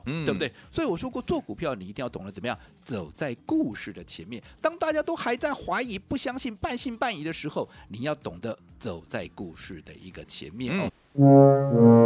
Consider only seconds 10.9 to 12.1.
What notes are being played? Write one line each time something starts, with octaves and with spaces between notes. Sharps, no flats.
C#3
A#2